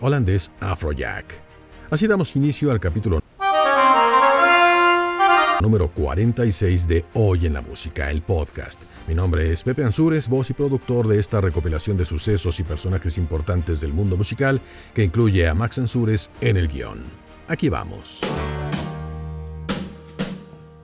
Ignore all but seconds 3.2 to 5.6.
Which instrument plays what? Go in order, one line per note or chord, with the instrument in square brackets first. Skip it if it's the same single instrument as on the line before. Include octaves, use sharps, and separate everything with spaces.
[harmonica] G4 G5
D#4 D#5
C#4 C#5
C4 C5
A#3 A#4
C4 C5
C#4 C#5
F4 F5
G4 G5
F4 F5
D#4 D#5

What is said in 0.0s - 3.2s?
holandés Afrojack. Así damos inicio al capítulo